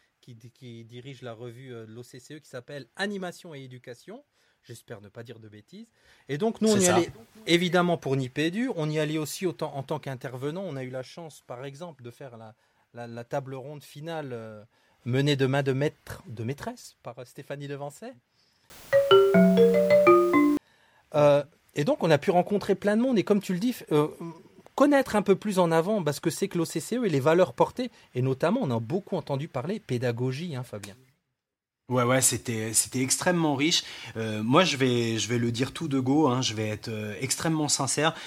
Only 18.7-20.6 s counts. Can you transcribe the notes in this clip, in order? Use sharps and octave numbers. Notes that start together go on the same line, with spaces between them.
C#5
G4
F#3
A#4
D5
D5
F4
D4